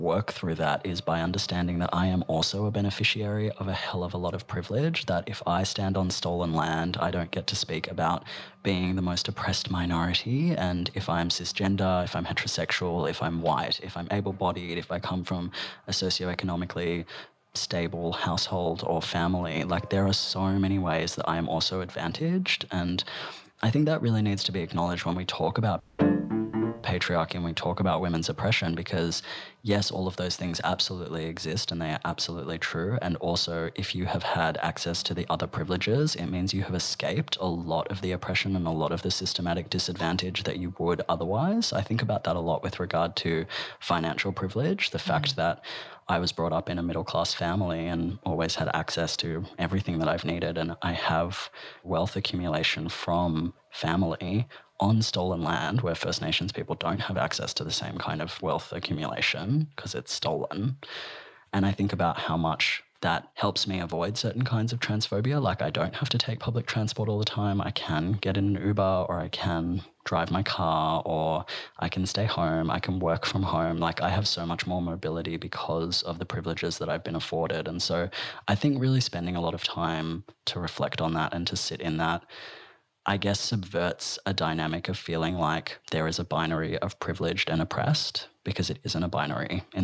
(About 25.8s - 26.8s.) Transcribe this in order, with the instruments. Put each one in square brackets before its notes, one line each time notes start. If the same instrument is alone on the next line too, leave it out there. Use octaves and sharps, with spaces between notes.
[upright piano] G2 [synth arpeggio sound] D3 F3 A3 D4 F4
[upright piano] A2
A2
A#2